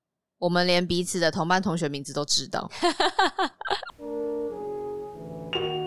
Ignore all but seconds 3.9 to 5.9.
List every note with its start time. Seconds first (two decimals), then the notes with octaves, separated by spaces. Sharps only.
4.00 A3 D4 A#4
4.50 F#1 F#3 G#4
5.13 A1 D2 E3
5.53 D#3 A#3 F#4 F7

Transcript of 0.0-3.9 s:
我们连彼此的同班同学名字都知道。